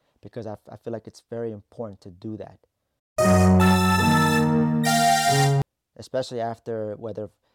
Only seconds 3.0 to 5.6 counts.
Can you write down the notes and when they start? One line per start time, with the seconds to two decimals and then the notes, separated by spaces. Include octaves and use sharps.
3.18 F#2 F#3 D#5
3.60 A5 E6 A6
3.98 D#3 A#3
4.83 F5 G5 A#6
5.27 C#3